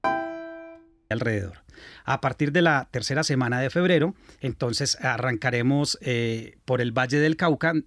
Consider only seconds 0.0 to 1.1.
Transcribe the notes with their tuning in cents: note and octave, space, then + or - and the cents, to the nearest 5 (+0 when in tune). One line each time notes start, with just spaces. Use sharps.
E4 +0 G5 +0 B5 +45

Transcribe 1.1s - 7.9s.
alrededor. A partir de la tercera semana de febrero, entonces arrancaremos eh, por el Valle del Cauca